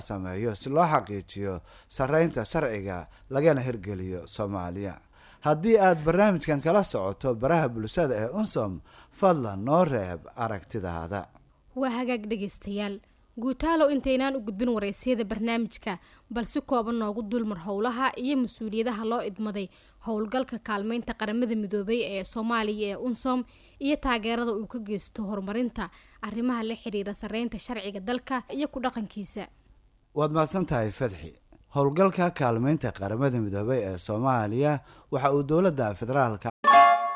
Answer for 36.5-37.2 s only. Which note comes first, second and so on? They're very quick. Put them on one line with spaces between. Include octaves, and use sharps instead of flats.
D5 C#6 G#5 F5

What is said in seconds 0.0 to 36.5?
sameeyo si loo xaqiijiyo sarreynta sharciga lagana hirgeliyo soomaaliya? Haddii aad barnaamijkan kala socoto baraha bulshada ee unsom fadlan noo reeb aragtidaada. Waa hagaag dhegaystayaal guutaalow intaynaan u gudbin waraysiyada barnaamijka bal si kooban noogu dulmar howlaha iyo mas'uuliyadaha loo idmaday howlgalka kaalmeynta qaramada midoobay ee soomaaliya ee unsom iyo taageerada uu ka geysto horumarinta arrimaha la xiriira sarreynta sharciga dalka iyo ku dhaqankiisa. Waad mahadsan tahay fadxi howlgalka kaalmeynta qaramada midoobay ee soomaaliya waxa uu dowladda federaalka